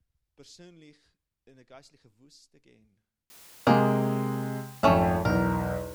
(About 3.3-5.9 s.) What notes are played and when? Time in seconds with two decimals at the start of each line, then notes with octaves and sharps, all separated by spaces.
3.67 C3 G#3 A#3 G#4
4.83 G#1 F2 A3 C#4 E5
5.25 B1 E2 A#4